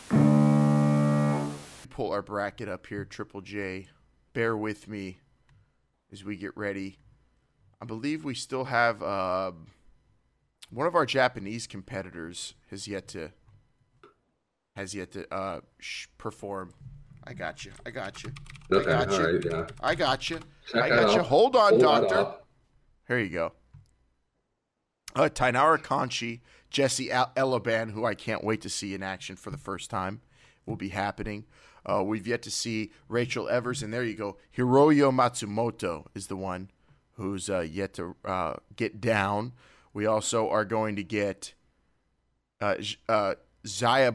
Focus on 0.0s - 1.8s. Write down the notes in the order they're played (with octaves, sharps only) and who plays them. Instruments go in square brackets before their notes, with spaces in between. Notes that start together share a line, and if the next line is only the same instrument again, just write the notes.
[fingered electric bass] D3 A3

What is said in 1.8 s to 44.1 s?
pull our bracket up here. Triple J, bear with me as we get ready. I believe we still have uh, one of our Japanese competitors has yet to has yet to uh, sh- perform. I got you. I got you. I got you. right, yeah. I got you. Check I got you. Hold on, Hold doctor. Here you go. Uh, Taynara Conti, Jesse Elaban, who I can't wait to see in action for the first time, will be happening. Uh, we've yet to see Rachel Evers, and there you go. Hiroyo Matsumoto is the one who's uh, yet to uh, get down. We also are going to get uh, uh, Xia